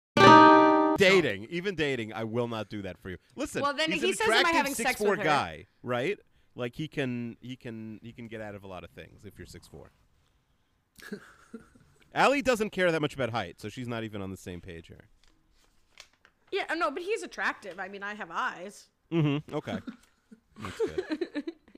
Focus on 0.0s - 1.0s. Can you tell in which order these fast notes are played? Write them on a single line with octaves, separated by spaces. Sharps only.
D4 G4 D5 D#4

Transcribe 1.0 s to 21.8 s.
dating, even dating, I will not do that for you. Listen, Well, then he's he an says, "Am I attractive having sex 6'4" with her?" guy, right? Like he can, he can, he can get out of a lot of things if you're six four. Allie doesn't care that much about height, so she's not even on the same page here. yeah, no, but he's attractive. I mean, I have eyes. Mm-hmm. Okay. That's good.